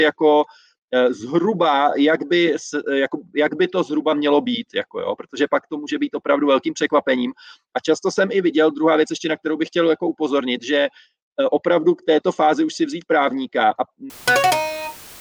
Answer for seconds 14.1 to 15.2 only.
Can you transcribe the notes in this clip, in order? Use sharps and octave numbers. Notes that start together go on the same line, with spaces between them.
B3
C#5
F#4
D#4